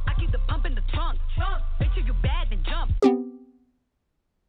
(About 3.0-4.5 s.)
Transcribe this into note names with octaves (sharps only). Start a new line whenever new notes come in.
B3 C4 G4